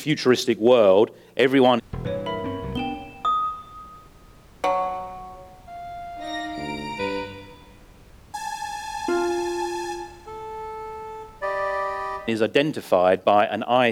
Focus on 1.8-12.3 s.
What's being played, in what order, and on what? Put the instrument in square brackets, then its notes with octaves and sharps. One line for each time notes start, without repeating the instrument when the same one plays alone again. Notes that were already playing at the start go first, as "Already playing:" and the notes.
[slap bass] E1
[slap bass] G2 A#2 E3 [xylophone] B4 C#5
[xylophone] A#4 E5 B5
[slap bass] C4 C#4
C2 F#3
[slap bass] B3 D4 [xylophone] G5 E7 G7
[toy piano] D#6
[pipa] F#3
[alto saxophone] F5
[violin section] D#4 D5 A#6
[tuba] D2 [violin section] A#5 D7
[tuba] G2 [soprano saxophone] B4
[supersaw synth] G#5 A5
[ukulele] F4
[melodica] A4
[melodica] G4 D#5 B5 [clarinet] D5